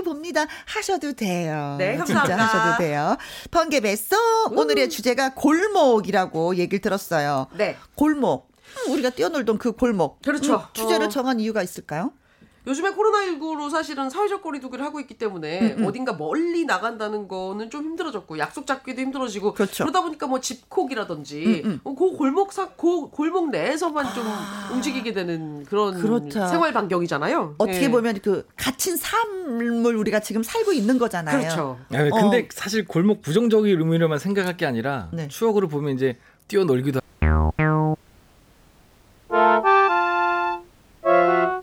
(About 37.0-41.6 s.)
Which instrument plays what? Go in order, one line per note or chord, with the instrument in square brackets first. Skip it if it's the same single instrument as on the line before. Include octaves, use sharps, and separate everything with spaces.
[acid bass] D#2
D#3
[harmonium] A3 A4 A#4 [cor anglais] F4
[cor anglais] G4 [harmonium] A5
[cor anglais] F4
[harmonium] F3 F4 E5 [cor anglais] C#5
[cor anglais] F#4